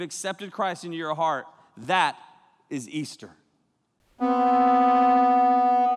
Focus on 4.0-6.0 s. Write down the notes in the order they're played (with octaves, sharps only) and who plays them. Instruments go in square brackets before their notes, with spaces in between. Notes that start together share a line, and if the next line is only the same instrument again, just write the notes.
[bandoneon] B3 [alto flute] C4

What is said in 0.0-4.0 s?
accepted Christ into your heart, that is Easter.